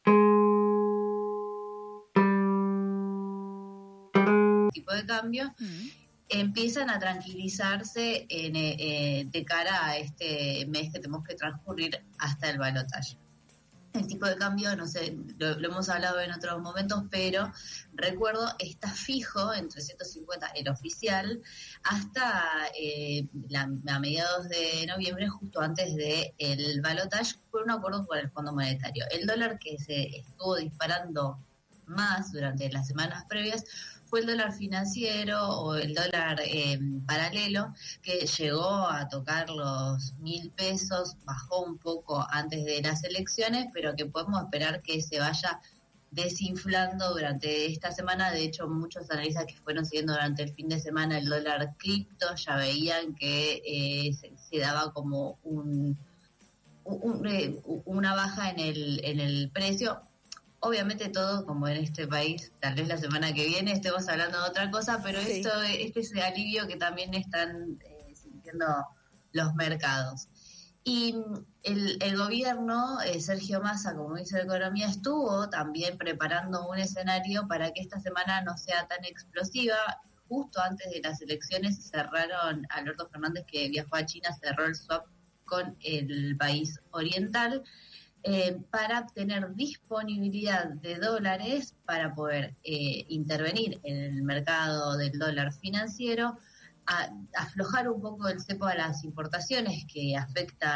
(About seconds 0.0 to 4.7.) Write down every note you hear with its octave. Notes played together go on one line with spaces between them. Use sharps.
G#3
G3
G3
G#3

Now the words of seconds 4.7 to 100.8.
tipo de cambio, empiezan a tranquilizarse en, eh, eh, de cara a este mes que tenemos que transcurrir hasta el balotaje. El tipo de cambio, no sé, lo, hemos hablado en otros momentos, pero recuerdo, está fijo en 350 el oficial hasta eh, a mediados de noviembre, justo antes del el balotaje, por un acuerdo con el Fondo Monetario. El dólar que se estuvo disparando más durante las semanas previas fue el dólar financiero o el dólar eh, paralelo que llegó a tocar los mil pesos, bajó un poco antes de las elecciones, pero que podemos esperar que se vaya desinflando durante esta semana. De hecho, muchos analistas que fueron siguiendo durante el fin de semana el dólar cripto ya veían que eh, se, daba como un, eh, una baja en el precio. Obviamente todo, como en este país, tal vez la semana que viene estemos hablando de otra cosa, pero Sí. esto, este es el alivio que también están eh, sintiendo los mercados. Y mm, el, el gobierno, eh, Sergio Massa, como dice de Economía, estuvo también preparando un escenario para que esta semana no sea tan explosiva. Justo antes de las elecciones cerraron, Alberto Fernández, que viajó a China, cerró el swap con el país oriental eh, para tener disponibilidad de dólares para poder eh, intervenir en el mercado del dólar financiero, aflojar un poco el cepo a las importaciones que afecta